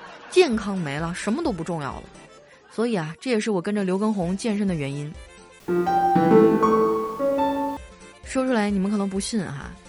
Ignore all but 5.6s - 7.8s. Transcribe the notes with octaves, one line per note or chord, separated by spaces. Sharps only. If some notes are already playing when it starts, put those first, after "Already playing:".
F3
G5
E3
A3
C#6
C#4
A5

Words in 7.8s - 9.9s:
说出来你们可能不信哈，